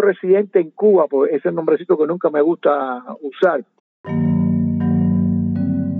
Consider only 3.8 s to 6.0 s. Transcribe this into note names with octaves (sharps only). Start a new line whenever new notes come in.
G2 D#3 F#3 A#3
G2 D#3 F#3 A#3
D3 G3 C4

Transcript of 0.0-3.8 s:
residente en Cuba, pues ese nombrecito que nunca me gusta usar,